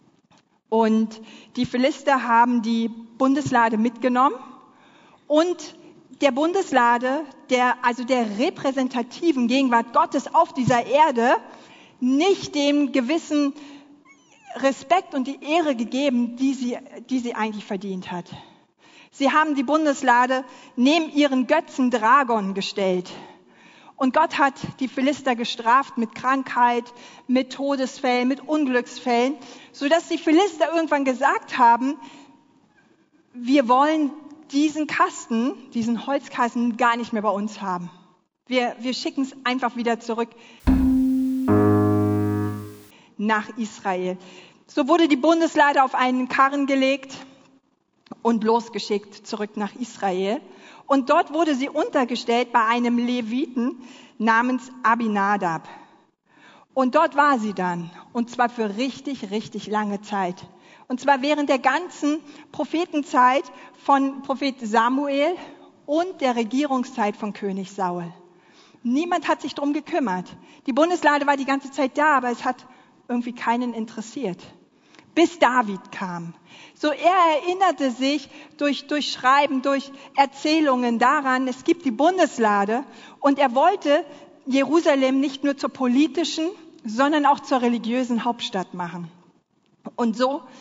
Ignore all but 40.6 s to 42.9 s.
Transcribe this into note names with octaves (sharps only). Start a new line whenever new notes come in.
C4
G#2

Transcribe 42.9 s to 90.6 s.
nach Israel. So wurde die Bundeslade auf einen Karren gelegt und losgeschickt zurück nach Israel. Und dort wurde sie untergestellt bei einem Leviten namens Abinadab. Und dort war sie dann. Und zwar für richtig, richtig lange Zeit. Und zwar während der ganzen Prophetenzeit von Prophet Samuel und der Regierungszeit von König Saul. Niemand hat sich drum gekümmert. Die Bundeslade war die ganze Zeit da, aber es hat irgendwie keinen interessiert. Bis David kam. So er erinnerte sich durch, durch Schreiben, durch Erzählungen daran, es gibt die Bundeslade und er wollte Jerusalem nicht nur zur politischen, sondern auch zur religiösen Hauptstadt machen. Und so